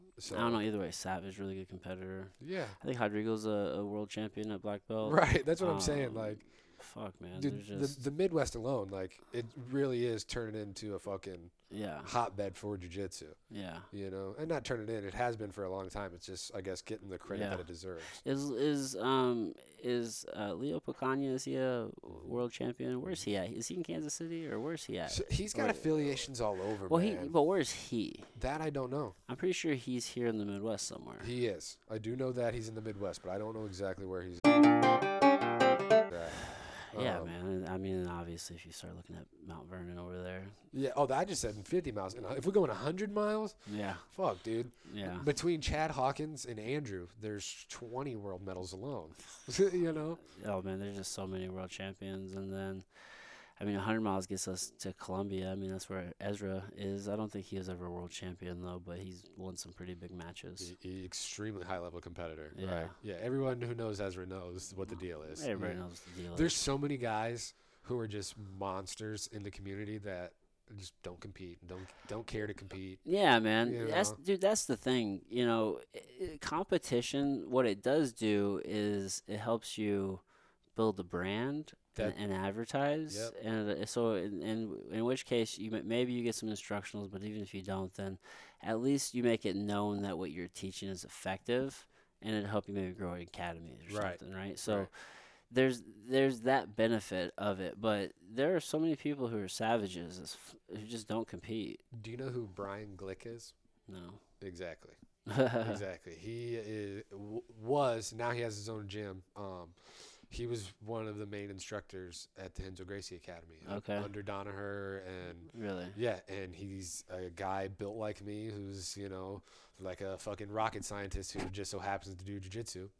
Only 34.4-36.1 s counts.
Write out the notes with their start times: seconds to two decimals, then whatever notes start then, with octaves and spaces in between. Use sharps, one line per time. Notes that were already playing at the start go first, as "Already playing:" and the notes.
34.44 A#2 D4
34.63 A#2
34.82 G3 C4
35.02 G3
35.22 G3 C#4
35.41 A#2
35.60 G3 C4
35.79 G3
35.90 A3